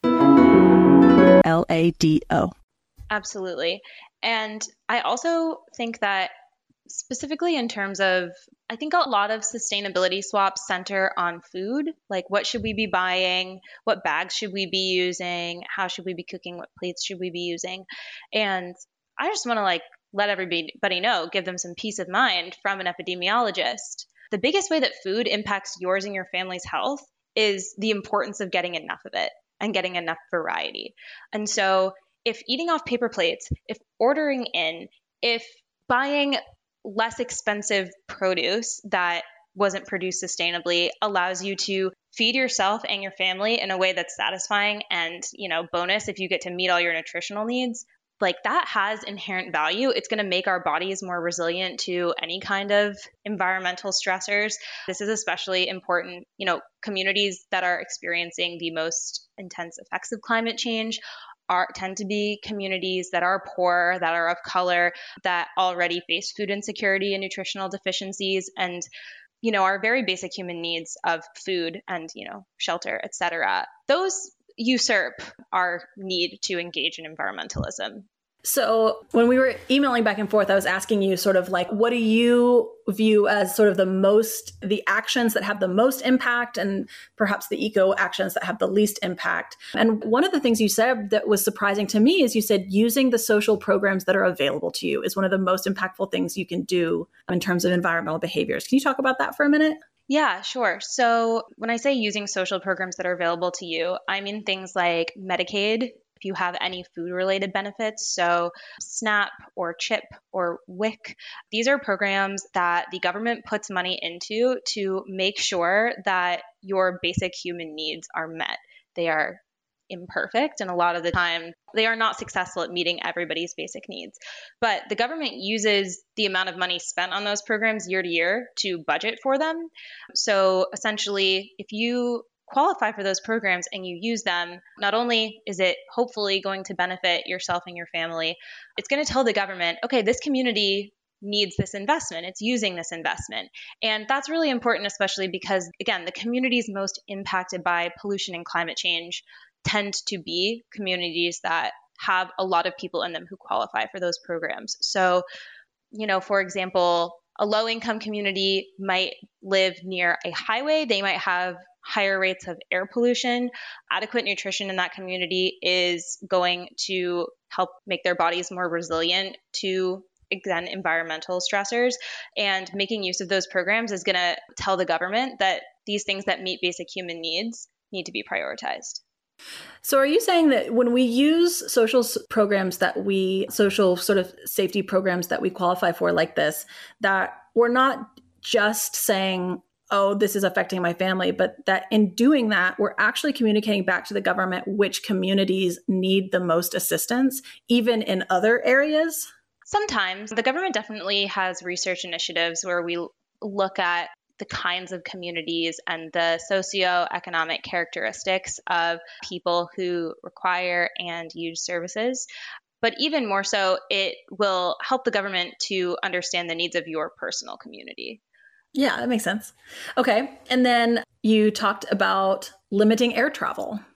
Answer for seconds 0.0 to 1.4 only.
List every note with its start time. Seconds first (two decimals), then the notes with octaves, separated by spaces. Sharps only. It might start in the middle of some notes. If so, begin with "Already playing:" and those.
0.04 B3 E4
0.20 C#3 E4
0.37 E2 F#4
0.53 F#3
0.69 B3
0.85 C#3
1.01 E2 A4
1.09 B4
1.18 F#3 C#5
1.26 B4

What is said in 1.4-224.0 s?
Absolutely. And I also think that specifically in terms of I think a lot of sustainability swaps center on food. Like, what should we be buying? What bags should we be using? How should we be cooking? What plates should we be using? And I just want to like let everybody know, give them some peace of mind from an epidemiologist. The biggest way that food impacts yours and your family's health is the importance of getting enough of it and getting enough variety. And so, if eating off paper plates, if ordering in, if buying less expensive produce that wasn't produced sustainably allows you to feed yourself and your family in a way that's satisfying and, you know, bonus if you get to meet all your nutritional needs. Like that has inherent value. It's going to make our bodies more resilient to any kind of environmental stressors. This is especially important, you know, communities that are experiencing the most intense effects of climate change are tend to be communities that are poor, that are of color, that already face food insecurity and nutritional deficiencies and you know our very basic human needs of food and you know shelter etc those usurp our need to engage in environmentalism so when we were emailing back and forth, I was asking you sort of like, what do you view as sort of the most, the actions that have the most impact and perhaps the eco actions that have the least impact? And one of the things you said that was surprising to me is you said using the social programs that are available to you is one of the most impactful things you can do in terms of environmental behaviors. Can you talk about that for a minute? Yeah, sure. So when I say using social programs that are available to you, I mean things like Medicaid if you have any food related benefits. So, SNAP or CHIP or WIC, these are programs that the government puts money into to make sure that your basic human needs are met. They are imperfect and a lot of the time they are not successful at meeting everybody's basic needs. But the government uses the amount of money spent on those programs year to year to budget for them. So essentially, if you qualify for those programs and you use them, not only is it hopefully going to benefit yourself and your family, it's going to tell the government, okay, this community needs this investment. It's using this investment. And that's really important, especially because, again, the communities most impacted by pollution and climate change tend to be communities that have a lot of people in them who qualify for those programs. So, you know, for example, a low income community might live near a highway. They might have higher rates of air pollution. Adequate nutrition in that community is going to help make their bodies more resilient to again environmental stressors and making use of those programs is going to tell the government that these things that meet basic human needs need to be prioritized. So, are you saying that when we use social programs that we, social sort of safety programs that we qualify for like this, that we're not just saying, oh, this is affecting my family, but that in doing that, we're actually communicating back to the government which communities need the most assistance, even in other areas? Sometimes the government definitely has research initiatives where we look at the kinds of communities and the socioeconomic characteristics of people who require and use services. But even more so, it will help the government to understand the needs of your personal community. Yeah, that makes sense. Okay. And then you talked about limiting air travel.